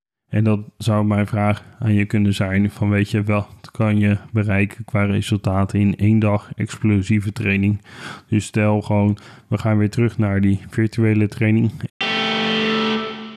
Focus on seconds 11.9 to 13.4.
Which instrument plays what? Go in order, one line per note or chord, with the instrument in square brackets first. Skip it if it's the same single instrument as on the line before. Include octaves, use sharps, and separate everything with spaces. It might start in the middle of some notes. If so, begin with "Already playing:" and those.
[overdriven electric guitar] A3 G4